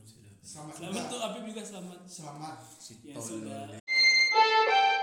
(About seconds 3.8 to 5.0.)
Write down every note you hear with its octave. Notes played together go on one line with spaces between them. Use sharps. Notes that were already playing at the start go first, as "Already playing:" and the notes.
C7
A4
G5